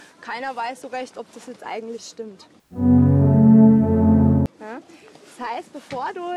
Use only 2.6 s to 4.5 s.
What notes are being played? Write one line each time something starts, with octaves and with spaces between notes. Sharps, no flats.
F#2 C#3 B3
A3
F2 C#3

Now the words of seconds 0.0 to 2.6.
keiner weiß so recht, ob das jetzt eigentlich stimmt.